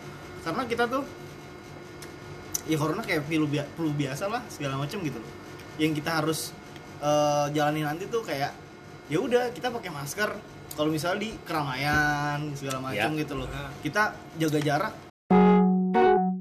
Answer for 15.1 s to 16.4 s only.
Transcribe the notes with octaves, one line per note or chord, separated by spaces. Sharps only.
F#3 G#4
A#3 F#4
G#3
F#3